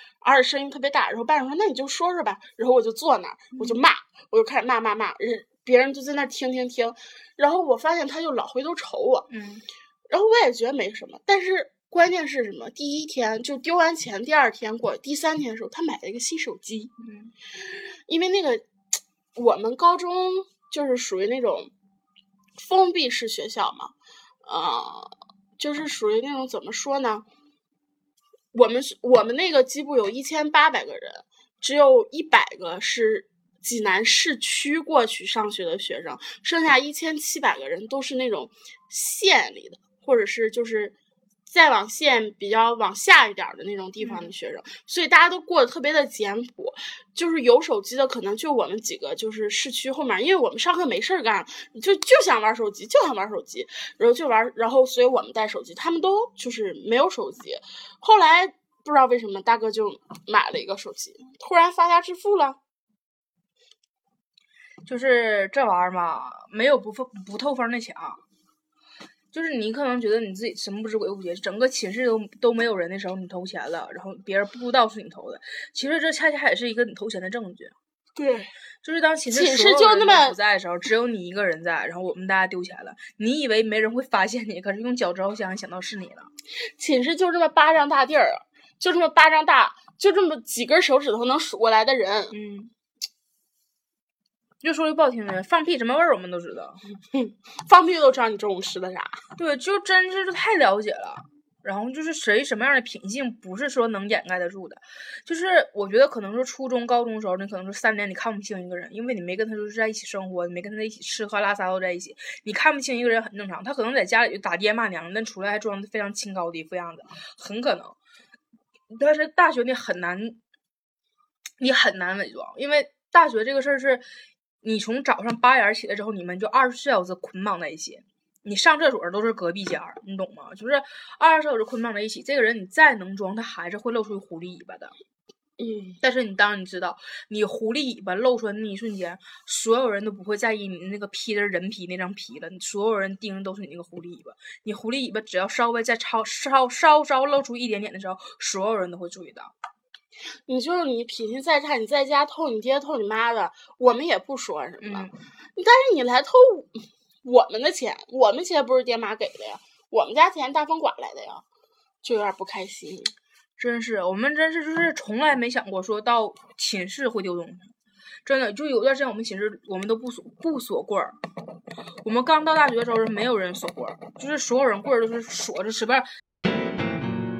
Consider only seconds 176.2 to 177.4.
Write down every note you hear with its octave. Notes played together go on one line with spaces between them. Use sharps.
F#3 A3 A#3 C4 D4 E4
F2 A2 C#3 E3 A#3 C4
A#2 F#3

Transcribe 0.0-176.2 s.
而且声音特别大。”然后班长说：“那你就说说吧。”然后我就坐那儿，我就骂，我就开始骂骂骂，人别人就在那听听听。然后我发现他就老回头瞅我，嗯，然后我也觉得没什么，但是。关键是什么？第一天就丢完钱，第二天过，第三天的时候，他买了一个新手机。嗯，因为那个我们高中就是属于那种封闭式学校嘛，呃，就是属于那种怎么说呢？我们我们那个机部有一千八百个人，只有一百个是济南市区过去上学的学生，剩下一千七百个人都是那种县里的，或者是就是。再往县比较往下一点的那种地方的学生，所以大家都过得特别的简朴。就是有手机的，可能就我们几个，就是市区后面，因为我们上课没事儿干，就就想玩手机，就想玩手机，然后就玩，然后所以我们带手机，他们都就是没有手机。后来不知道为什么，大哥就买了一个手机，突然发家致富了。就是这玩意儿嘛，没有不不不透风的墙。就是你可能觉得你自己神不知鬼不觉，整个寝室都都没有人的时候，你投钱了，然后别人不知道是你投的，其实这恰恰也是一个你投钱的证据。对，就是当寝室寝室就那么不在的时候，只有你一个人在，然后我们大家丢钱了，你以为没人会发现你，可是用脚趾头想想到是你了。寝室就这么巴掌大地儿，就这么巴掌大，就这么几根手指头能数过来的人，嗯。就说句不好听的，放屁什么味儿我们都知道，放屁都知道你中午吃的啥。对，就真是太了解了。然后就是谁什么样的品性，不是说能掩盖得住的。就是我觉得可能说初中、高中时候，你可能说三年你看不清一个人，因为你没跟他就是在一起生活，你没跟他一起吃喝拉撒都在一起，你看不清一个人很正常。他可能在家里就打爹骂娘，但出来还装的非常清高的一副样子，很可能。但是大学你很难，你很难伪装，因为大学这个事儿是。你从早上八点起来之后，你们就二十四小时捆绑在一起。你上厕所都是隔壁间，你懂吗？就是二十四小时捆绑在一起。这个人你再能装，他还是会露出狐狸尾巴的。嗯。但是你当然你知道，你狐狸尾巴露出来那一瞬间，所有人都不会在意你那个披着人皮那张皮了。所有人盯的都是你那个狐狸尾巴。你狐狸尾巴只要稍微再超稍稍稍露出一点点的时候，所有人都会注意到。你就是你脾气再差，你在家偷你爹偷你妈的，我们也不说什么。但是你来偷我们的钱，我们钱不是爹妈给的呀，我们家钱大风刮来的呀，就有点不开心。真是，我们真是就是从来没想过说到寝室会丢东西，真的就有段时间我们寝室我们都不锁不锁柜儿。我们刚到大学的时候是没有人锁柜儿，就是所有人柜儿都是锁着，随便